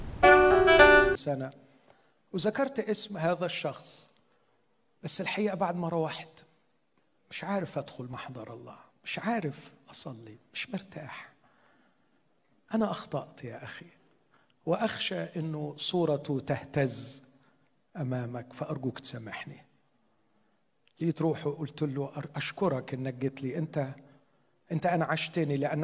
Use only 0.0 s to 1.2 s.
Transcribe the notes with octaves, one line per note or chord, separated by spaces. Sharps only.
D4 F#4
E4 G4
E4
D4 G4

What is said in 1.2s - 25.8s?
سنة. وذكرت اسم هذا الشخص. بس الحقيقة بعد ما روحت مش عارف أدخل محضر الله. مش عارف أصلي. مش مرتاح. أنا أخطأت يا أخي وأخشى إنه صورته تهتز أمامك فأرجوك تسامحني. لقيت روحي وقلت له أشكرك إنك جيت لي. أنت أنت أنعشتني لأن